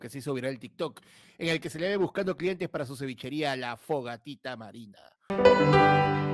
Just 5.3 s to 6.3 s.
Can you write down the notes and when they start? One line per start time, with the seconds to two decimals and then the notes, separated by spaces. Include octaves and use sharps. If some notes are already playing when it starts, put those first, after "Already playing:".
Already playing: G3
5.38 B3
5.45 B4
5.59 D3
5.73 G4
5.80 D3
6.01 G3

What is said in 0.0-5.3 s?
que se hizo viral en TikTok, en el que se le ve buscando clientes para su cevichería La Fogatita Marina.